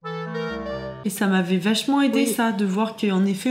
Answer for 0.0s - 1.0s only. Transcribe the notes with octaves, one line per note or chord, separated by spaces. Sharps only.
E3 A4
A3
A#4
C2
D5
C3